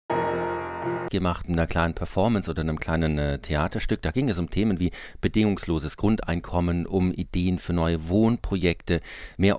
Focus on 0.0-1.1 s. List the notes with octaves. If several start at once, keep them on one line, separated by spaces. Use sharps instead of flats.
F1 F2 F3 A#4
F1 F3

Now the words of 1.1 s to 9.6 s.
gemacht, in einer kleinen Performance oder einem kleinen äh, Theaterstück. Da ging es um Themen wie bedingungsloses Grundeinkommen, um Ideen für neue Wohnprojekte, mehr